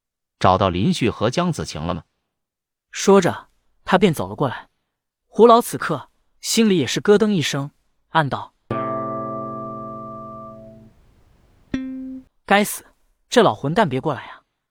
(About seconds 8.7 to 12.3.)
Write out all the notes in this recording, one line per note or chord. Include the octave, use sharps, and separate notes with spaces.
A2 C3 C#5 E5 D6
C4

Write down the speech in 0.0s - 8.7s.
：“找到林旭和江子晴了吗？”说着，他便走了过来。胡老此刻。心里也是咯噔一声，暗道